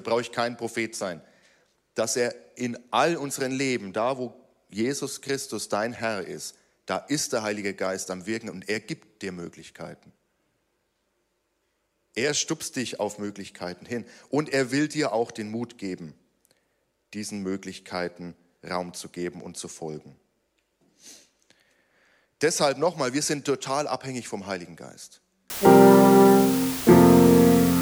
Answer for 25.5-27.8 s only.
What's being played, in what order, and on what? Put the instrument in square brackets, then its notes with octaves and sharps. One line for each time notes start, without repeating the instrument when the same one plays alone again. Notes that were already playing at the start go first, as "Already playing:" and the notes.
[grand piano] C3 F3 C4 G4 A#4 [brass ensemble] G3
[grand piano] F2 C3 F3 A3 [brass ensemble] A#3